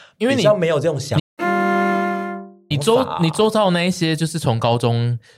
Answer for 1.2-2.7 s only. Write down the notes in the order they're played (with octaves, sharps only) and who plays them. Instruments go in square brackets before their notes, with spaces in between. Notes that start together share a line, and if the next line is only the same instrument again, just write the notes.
[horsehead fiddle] G3 F4